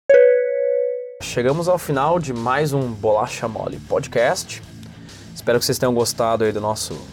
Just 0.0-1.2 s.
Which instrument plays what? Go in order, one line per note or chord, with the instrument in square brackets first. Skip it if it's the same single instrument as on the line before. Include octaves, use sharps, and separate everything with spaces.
[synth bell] B4 C#5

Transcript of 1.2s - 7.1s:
Chegamos ao final de mais um Bolacha Mole podcast. Espero que vocês tenham gostado aí do nosso